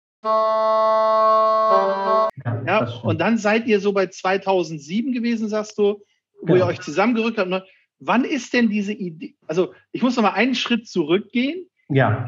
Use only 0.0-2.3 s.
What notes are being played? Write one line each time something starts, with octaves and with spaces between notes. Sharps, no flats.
A3
G3
G3
A3